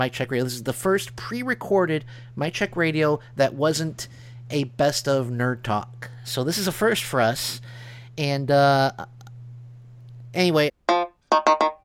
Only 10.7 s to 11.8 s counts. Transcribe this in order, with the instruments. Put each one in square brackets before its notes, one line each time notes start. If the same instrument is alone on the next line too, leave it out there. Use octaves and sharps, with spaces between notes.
[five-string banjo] F3
D#3
D#3
D#3